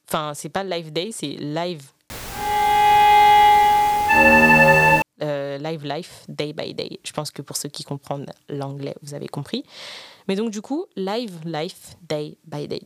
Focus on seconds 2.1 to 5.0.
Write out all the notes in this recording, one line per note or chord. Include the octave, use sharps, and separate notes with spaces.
G4 G#4
D#2 A5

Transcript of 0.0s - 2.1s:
Enfin, c'est pas Life Day, c'est Live